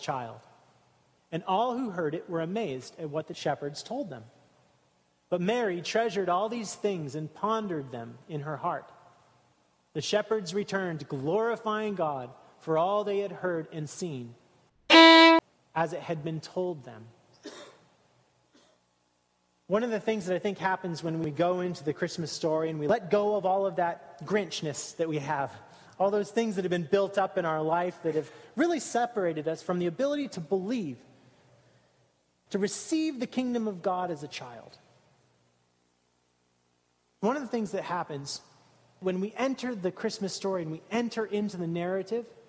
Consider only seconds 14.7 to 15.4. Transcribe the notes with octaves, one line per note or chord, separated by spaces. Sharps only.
E4